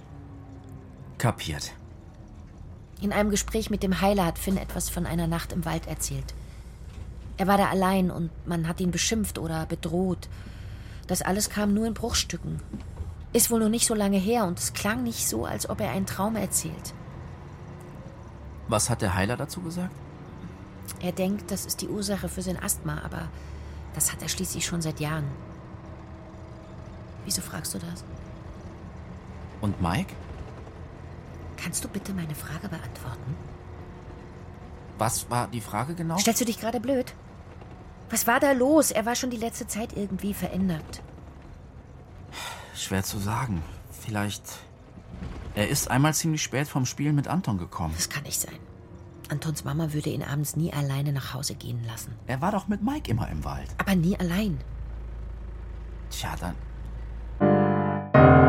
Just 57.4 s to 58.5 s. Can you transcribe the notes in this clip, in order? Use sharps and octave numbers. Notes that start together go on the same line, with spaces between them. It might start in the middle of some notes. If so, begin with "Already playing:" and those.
Already playing: G2 D3 G#3 D4 F4
F1 D#2 D3 D#5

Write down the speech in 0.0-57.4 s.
Kapiert. In einem Gespräch mit dem Heiler hat Finn etwas von einer Nacht im Wald erzählt. Er war da allein und man hat ihn beschimpft oder bedroht. Das alles kam nur in Bruchstücken. Ist wohl noch nicht so lange her und es klang nicht so, als ob er einen Traum erzählt. Was hat der Heiler dazu gesagt? Er denkt, das ist die Ursache für sein Asthma, aber das hat er schließlich schon seit Jahren. Wieso fragst du das? Und Mike? Kannst du bitte meine Frage beantworten? Was war die Frage genau? Stellst du dich gerade blöd? Was war da los? Er war schon die letzte Zeit irgendwie verändert. Schwer zu sagen. Vielleicht. Er ist einmal ziemlich spät vom Spielen mit Anton gekommen. Das kann nicht sein. Antons Mama würde ihn abends nie alleine nach Hause gehen lassen. Er war doch mit Mike immer im Wald. Aber nie allein. Tja, dann.